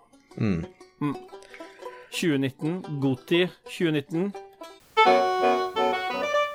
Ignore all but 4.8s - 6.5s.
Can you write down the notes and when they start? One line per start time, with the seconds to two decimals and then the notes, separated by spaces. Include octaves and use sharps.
4.97 A4
5.05 F#2 F#3 B3 F#4
5.40 F#2 F#3 B3
5.74 F#2 F#3 B3 A4
5.92 F#4
6.09 F#2 F#3 B3 B4
6.21 D5
6.33 D5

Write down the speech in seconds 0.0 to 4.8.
Mm. 2019, Goti 2019.